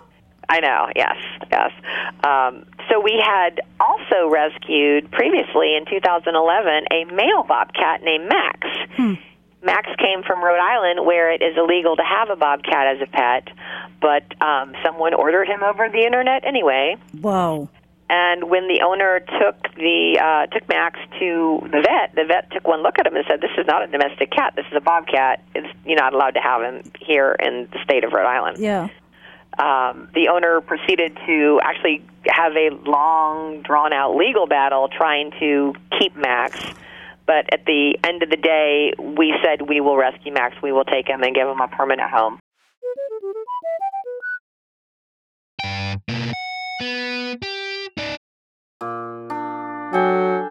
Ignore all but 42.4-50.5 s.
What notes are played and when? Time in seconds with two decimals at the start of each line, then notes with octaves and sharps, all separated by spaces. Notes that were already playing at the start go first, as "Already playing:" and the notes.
42.83 B4
42.97 C#5
43.10 A4
43.22 G4
43.34 A4
43.47 B5
43.63 E5
43.80 G5
43.92 G5
44.05 B4
44.22 F#6
45.60 G2 G5
46.09 B2 A#3
46.33 F#5
46.80 B3
47.42 G4
47.98 D#4 D5
48.81 A#2
49.30 D4
49.93 F#3 A4 G5 G#5